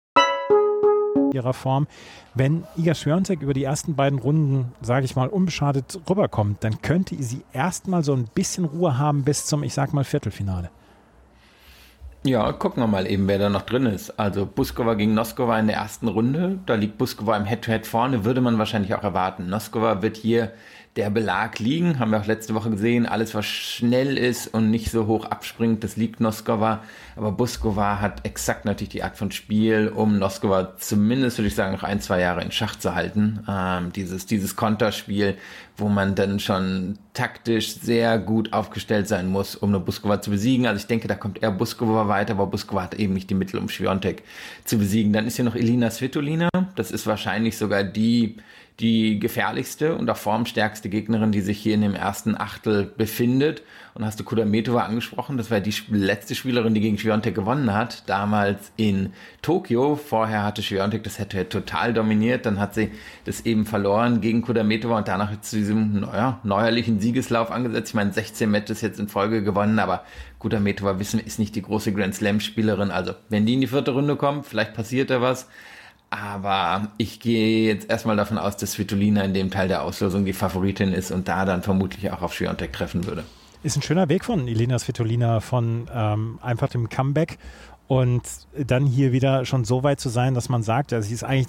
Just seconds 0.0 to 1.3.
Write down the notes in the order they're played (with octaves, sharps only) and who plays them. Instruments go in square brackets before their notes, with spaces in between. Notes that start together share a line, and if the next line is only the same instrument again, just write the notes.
[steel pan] C#5 B5 E6
G#4
G#4
C#4